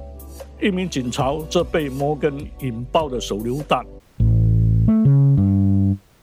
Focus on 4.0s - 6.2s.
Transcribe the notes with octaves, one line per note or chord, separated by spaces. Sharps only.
A1
A3
C#3
G2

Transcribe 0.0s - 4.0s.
一名警察则被摩根引爆的手榴弹